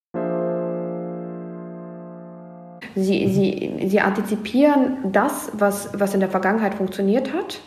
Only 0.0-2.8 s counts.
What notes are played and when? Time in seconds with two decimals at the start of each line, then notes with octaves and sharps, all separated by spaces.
0.14 F3 A#3 D4 G#4 C5 E5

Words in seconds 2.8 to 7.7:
Sie, sie, sie antizipieren das, was, was in der Vergangenheit funktioniert hat